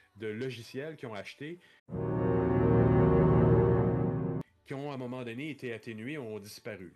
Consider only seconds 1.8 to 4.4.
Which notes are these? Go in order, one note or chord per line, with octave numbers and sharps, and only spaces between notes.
A#1 D#2 C3 F#3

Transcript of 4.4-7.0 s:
qui ont à un moment donné été atténués ont disparu.